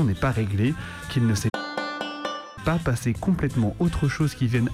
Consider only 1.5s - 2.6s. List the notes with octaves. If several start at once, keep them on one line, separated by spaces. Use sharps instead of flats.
D4
D4
D4
D5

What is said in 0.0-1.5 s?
n'est pas réglée, qu'il ne s'est